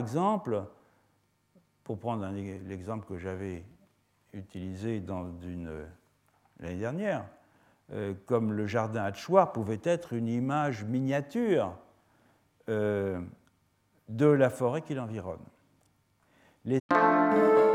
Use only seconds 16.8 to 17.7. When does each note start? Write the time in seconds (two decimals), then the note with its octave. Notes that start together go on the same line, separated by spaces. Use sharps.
16.91 F3 A3 D4
17.32 G#3 D#4 A4
17.55 E4 C#5 F5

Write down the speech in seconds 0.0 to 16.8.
exemple, pour prendre l'exemple que j'avais utilisé l'année dernière, euh, comme le jardin Hatchoir pouvait être une image miniature euh, de la forêt qui l'environne. Les